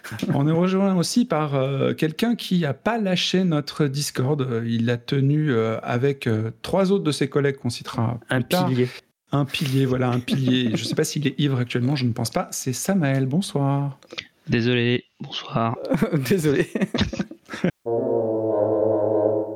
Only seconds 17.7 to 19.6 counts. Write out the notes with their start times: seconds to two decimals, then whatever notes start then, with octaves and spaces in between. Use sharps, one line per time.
17.86 A#2
17.97 C3
18.06 A#2
18.18 A2
18.33 A2
18.50 G#2
18.60 A2
18.71 G#2
18.81 A2
18.91 G#2
19.02 A2
19.12 G#2
19.23 A2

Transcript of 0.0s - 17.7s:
On est rejoint aussi par euh, quelqu'un qui a pas lâché notre Discord. Il l'a tenu euh, avec euh, trois autres de ses collègues qu'on citera plus Un tard. pilier. Un pilier, voilà, un pilier. je sais pas s'il est ivre actuellement, je ne pense pas. C'est Samael. Bonsoir. Désolé, bonsoir. Désolé.